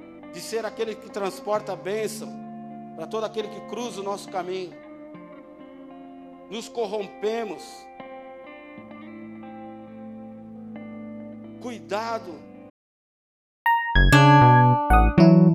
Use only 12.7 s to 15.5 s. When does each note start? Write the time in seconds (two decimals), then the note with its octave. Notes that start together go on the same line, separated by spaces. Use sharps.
13.66 A#5
13.95 F#1 G#6
14.12 C#3 D4
14.41 B2
14.90 A1 F#5 D#6
15.18 E3 F#3 E4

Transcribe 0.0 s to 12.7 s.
de ser aquele que transporta a bênção para todo aquele que cruza o nosso caminho. Nos corrompemos. Cuidado